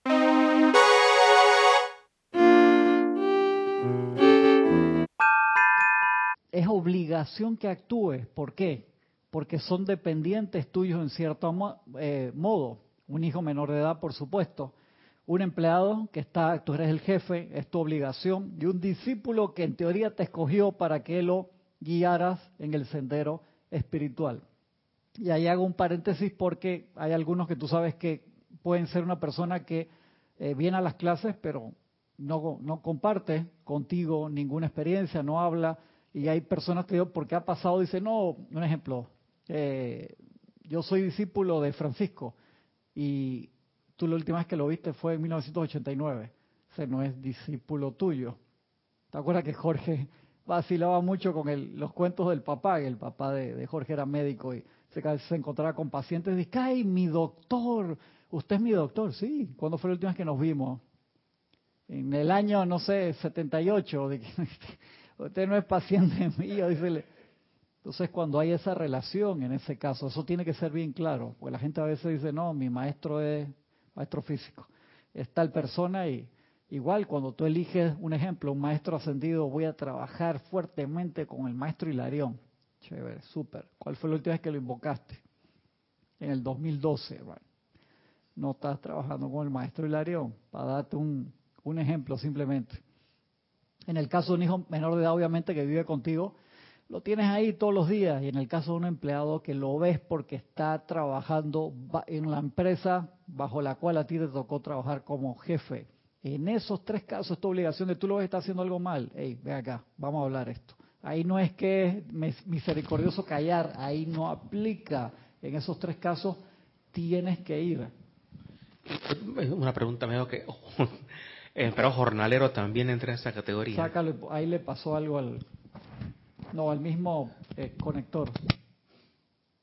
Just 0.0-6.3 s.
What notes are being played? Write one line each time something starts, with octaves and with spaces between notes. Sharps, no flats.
C4 D#4
G#4 B4 C#5 F#5 A#5 C#6
A#3 D4 F4
G4
B2
C#4 G4 A4
E2 E4
A5 D6 F6 G6 D#7 E7
B5 G6 A6 C7 D#7
A6 D#7
B5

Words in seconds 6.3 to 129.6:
es obligación que actúes. ¿Por qué? Porque son dependientes tuyos en cierto eh, modo. Un hijo menor de edad, por supuesto. Un empleado que está, tú eres el jefe, es tu obligación. Y un discípulo que en teoría te escogió para que lo guiaras en el sendero espiritual. Y ahí hago un paréntesis porque hay algunos que tú sabes que pueden ser una persona que eh, viene a las clases pero no, no comparte contigo ninguna experiencia, no habla. Y hay personas que porque ha pasado, dice, no, un ejemplo, eh, yo soy discípulo de Francisco y tú la última vez que lo viste fue en 1989. Ese no es discípulo tuyo. ¿Te acuerdas que Jorge vacilaba mucho con el, los cuentos del papá, y el papá de, Jorge era médico y se, encontraba con pacientes dice, ¡ay, mi doctor! ¿Usted es mi doctor? Sí. ¿Cuándo fue la última vez que nos vimos? En el año, no sé, 78. De que, usted no es paciente mío. Entonces, cuando hay esa relación, en ese caso, eso tiene que ser bien claro, porque la gente a veces dice, no, mi maestro es maestro físico. Es tal persona y Igual cuando tú eliges un ejemplo, un maestro ascendido, voy a trabajar fuertemente con el maestro Hilarión. Chévere, súper. ¿Cuál fue la última vez que lo invocaste? En el 2012. No estás trabajando con el maestro Hilarión, para darte un, un ejemplo simplemente. En el caso de un hijo menor de edad, obviamente, que vive contigo, lo tienes ahí todos los días. Y en el caso de un empleado que lo ves porque está trabajando en la empresa bajo la cual a ti te tocó trabajar como jefe en esos tres casos, esta obligación de tú lo ves está haciendo algo mal. Hey, ve acá, vamos a hablar esto. Ahí no es que es misericordioso callar, ahí no aplica. En esos tres casos tienes que ir. Una pregunta mejor que El empleado jornalero también entra en esa categoría. Sácalo, ahí le pasó algo al... No, al mismo eh, conector.